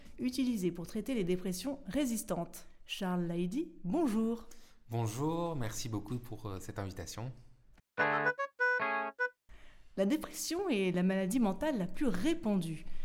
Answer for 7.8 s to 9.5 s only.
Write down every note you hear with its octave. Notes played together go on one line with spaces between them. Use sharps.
D3 A3 D4 G#4 B4
A4
B4
C#5
B4
A3 C#4 G#4
B4